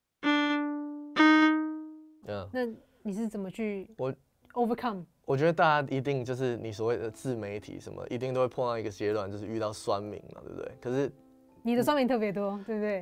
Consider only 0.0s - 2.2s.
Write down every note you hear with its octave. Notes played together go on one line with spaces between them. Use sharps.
D4
D#4